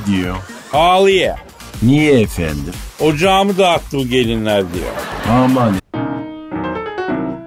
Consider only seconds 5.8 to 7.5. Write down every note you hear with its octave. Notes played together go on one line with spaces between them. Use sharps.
E1 E2 C#3 D#4
E2 D#3 F#3
C5
A4
G#4
F#4
C2 C3 D#3 F#3 E4